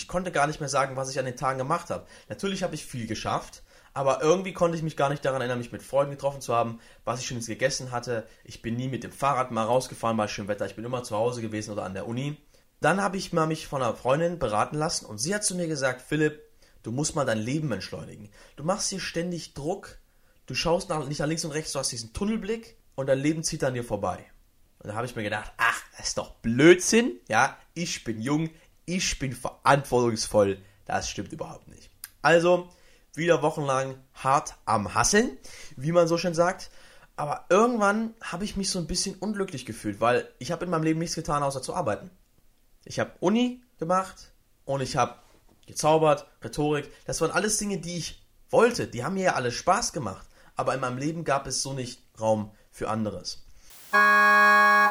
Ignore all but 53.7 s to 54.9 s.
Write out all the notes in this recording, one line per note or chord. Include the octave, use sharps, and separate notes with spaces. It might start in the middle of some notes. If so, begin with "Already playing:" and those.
G#3 G#5 C#6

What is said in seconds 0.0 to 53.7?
Ich konnte gar nicht mehr sagen, was ich an den Tagen gemacht habe. Natürlich habe ich viel geschafft, aber irgendwie konnte ich mich gar nicht daran erinnern, mich mit Freunden getroffen zu haben, was ich Schönes gegessen hatte. Ich bin nie mit dem Fahrrad mal rausgefahren bei schönem Wetter. Ich bin immer zu Hause gewesen oder an der Uni. Dann habe ich mal mich von einer Freundin beraten lassen und sie hat zu mir gesagt, Philipp, du musst mal dein Leben entschleunigen. Du machst hier ständig Druck, du schaust nach, nicht nach links und rechts, du hast diesen Tunnelblick und dein Leben zieht an dir vorbei. Und da habe ich mir gedacht, ach, das ist doch Blödsinn, ja, ich bin jung, ich bin verantwortungsvoll, das stimmt überhaupt nicht. Also, wieder wochenlang hart am Hasseln, wie man so schön sagt. Aber irgendwann habe ich mich so ein bisschen unglücklich gefühlt, weil ich habe in meinem Leben nichts getan, außer zu arbeiten. Ich habe Uni gemacht und ich habe gezaubert, Rhetorik. Das waren alles Dinge, die ich wollte. Die haben mir ja alle Spaß gemacht. Aber in meinem Leben gab es so nicht Raum für anderes.